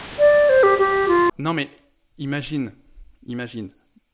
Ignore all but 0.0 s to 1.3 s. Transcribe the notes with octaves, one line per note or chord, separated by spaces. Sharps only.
D5
C5
G4
G4
F4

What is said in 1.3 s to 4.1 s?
Non, mais imagine, imagine.